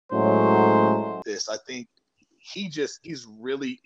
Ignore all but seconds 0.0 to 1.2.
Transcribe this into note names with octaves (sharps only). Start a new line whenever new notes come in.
A2 F#3 G#3 A3 C#4 C5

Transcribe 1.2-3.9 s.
this. I think he just he's really